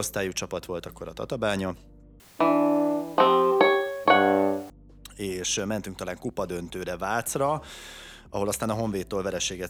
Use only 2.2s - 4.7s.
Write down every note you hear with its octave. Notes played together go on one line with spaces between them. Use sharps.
E3 D4
F3 C4 G4
C#5
G2 C#5 F#5